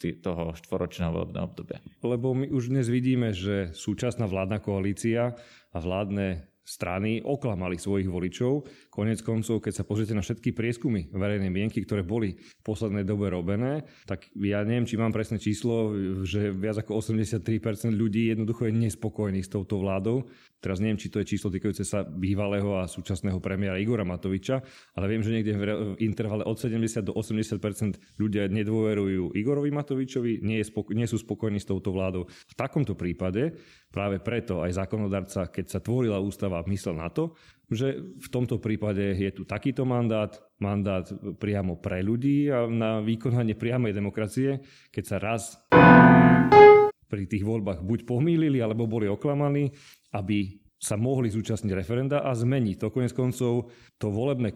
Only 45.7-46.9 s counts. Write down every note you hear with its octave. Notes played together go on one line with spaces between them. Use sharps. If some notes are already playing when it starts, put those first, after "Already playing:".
D2 C3 F3 B3 B4
G#4